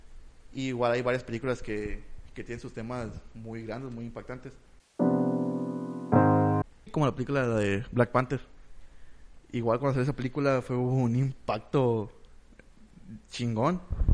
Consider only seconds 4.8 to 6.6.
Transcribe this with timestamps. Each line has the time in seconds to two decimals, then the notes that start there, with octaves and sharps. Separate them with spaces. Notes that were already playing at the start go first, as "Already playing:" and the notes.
4.99 C3 F3 B3 D4
6.12 G#2 D#3 G#3 C4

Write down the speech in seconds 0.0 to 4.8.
Y igual hay varias películas que, que tienen sus temas muy grandes, muy impactantes.